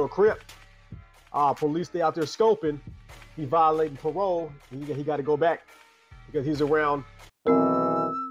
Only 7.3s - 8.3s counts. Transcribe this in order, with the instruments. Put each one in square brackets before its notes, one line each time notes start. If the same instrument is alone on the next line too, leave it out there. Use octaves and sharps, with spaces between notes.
[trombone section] B1 D#3 E3 [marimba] C4 A#4 [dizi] E6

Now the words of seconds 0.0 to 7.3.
or a crip, uh, police they out there scoping, he violating parole, he, he got to go back because he's around